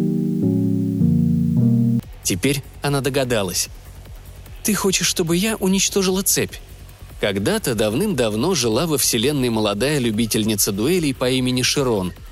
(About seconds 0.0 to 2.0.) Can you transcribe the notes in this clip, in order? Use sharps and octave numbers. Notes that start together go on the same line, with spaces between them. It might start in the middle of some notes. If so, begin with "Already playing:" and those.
Already playing: D#3 F#3 A#3 D#4 G4
A2 F3 G#3 C#4 F#4
F#2 D3 F3 A#3
B2 G3 A#3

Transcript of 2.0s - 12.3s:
Теперь она догадалась. «Ты хочешь, чтобы я уничтожила цепь?» Когда-то давным-давно жила во Вселенной молодая любительница дуэлей по имени Широн,